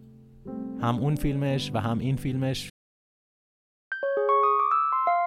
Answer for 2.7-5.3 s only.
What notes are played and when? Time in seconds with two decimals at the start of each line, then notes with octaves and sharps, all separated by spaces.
3.92 G6
4.03 C#5
4.17 G#4
4.29 C#6
4.43 D#6
4.60 D6
4.71 E6
4.92 C6
5.07 F5